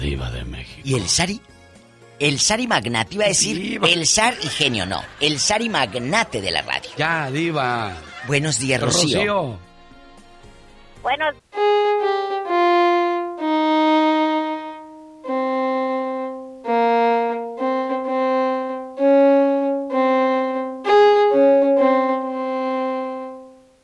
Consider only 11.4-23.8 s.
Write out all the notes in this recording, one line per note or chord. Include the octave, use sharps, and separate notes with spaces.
G#4
G4
F4
D#4
C4
A#3
C4
C4
C#4
C4
G#4
C#4
C4
C4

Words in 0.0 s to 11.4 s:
Diva de México. ¿Y el Sari? El Sari Magnate, iba a decir el Sar y genio, no. El Sari Magnate de la radio. Ya, Diva. Buenos días, Rocío. Rocío. Buenos